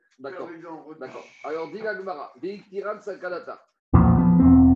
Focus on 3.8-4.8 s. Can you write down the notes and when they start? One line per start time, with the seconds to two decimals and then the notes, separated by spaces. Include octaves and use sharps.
3.93 B1 E2 A#2 F3
4.17 F3 B3
4.40 E1 E2 C4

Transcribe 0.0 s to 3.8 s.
D'accord. D'accord. Alors, dit l'Agmara. Veik tiran salkadatar.